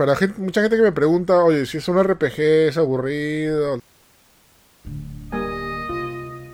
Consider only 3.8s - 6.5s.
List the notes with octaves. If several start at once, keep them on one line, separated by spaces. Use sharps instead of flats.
D1 D3
G3 A#3 D#5 G#5
C3 F4